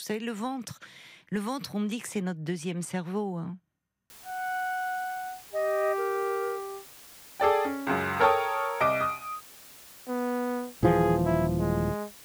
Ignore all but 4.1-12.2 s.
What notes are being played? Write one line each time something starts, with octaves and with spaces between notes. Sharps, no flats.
F#5
G4 D#5
A#4
G#4 A4 D5 G5
C#4
C#2 F#2
A4 A#4 C#5 G5 A5 D#6
C2 D#5 D6 D7
D#6
B3
D#1 E3 F3 G#4
E4
G#3